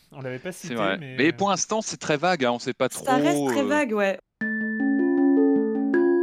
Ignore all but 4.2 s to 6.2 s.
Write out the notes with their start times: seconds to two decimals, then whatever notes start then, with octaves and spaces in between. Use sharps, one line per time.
4.41 A3 A6
4.61 A3
4.80 C#4
4.99 F4
5.18 C#4
5.37 A4
5.56 A3
5.75 C#4
5.94 F4 G#6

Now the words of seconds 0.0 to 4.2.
On l'avait pas cité, C'est vrai. mais. Mais pour l'instant, c'est très vague. Hein. On sait pas trop. Ça reste très euh, vague, ouais.